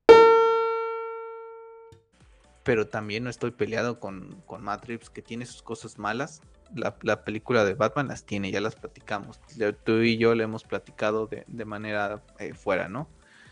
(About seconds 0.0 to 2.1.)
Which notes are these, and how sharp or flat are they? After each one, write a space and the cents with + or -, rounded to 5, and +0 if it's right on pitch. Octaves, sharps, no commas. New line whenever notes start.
A#4 -45